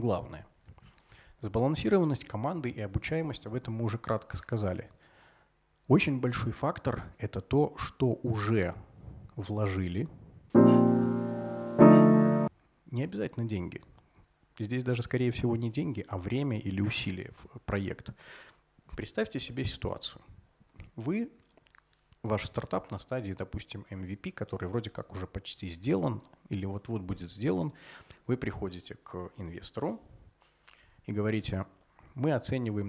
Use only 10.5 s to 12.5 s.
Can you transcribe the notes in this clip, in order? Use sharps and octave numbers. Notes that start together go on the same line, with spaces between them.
A#2 F3 C4 D#4 G4
D3 F3 A3 D#4